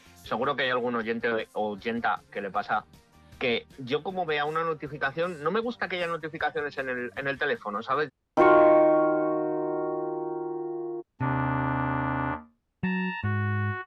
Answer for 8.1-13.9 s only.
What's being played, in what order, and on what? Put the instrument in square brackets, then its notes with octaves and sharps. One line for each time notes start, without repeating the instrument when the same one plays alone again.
[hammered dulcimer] D#3 F4 F#4 C#6
[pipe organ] D#2 D4 [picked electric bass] C3
[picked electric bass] F#3 [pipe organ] A5 A#5
[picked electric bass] G#2 [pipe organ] F#4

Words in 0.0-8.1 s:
seguro que hay algún oyente o oyenta que le pasa, que yo como vea una notificación, no me gusta que haya notificaciones en el, en el teléfono, ¿sabes?